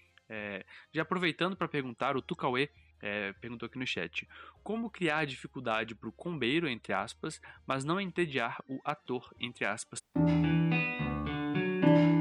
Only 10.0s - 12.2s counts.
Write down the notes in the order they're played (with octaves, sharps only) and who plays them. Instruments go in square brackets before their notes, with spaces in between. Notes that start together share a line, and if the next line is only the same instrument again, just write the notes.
[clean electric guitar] E2 [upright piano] D4
[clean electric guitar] E3
B3
D2
D3
F#3
[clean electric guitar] E3 [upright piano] D4